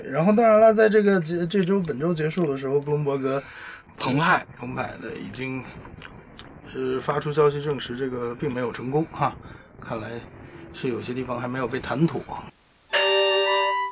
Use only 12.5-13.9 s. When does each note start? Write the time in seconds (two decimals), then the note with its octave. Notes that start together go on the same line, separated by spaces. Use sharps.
12.94 G4 D5 A5 A#5
13.46 B5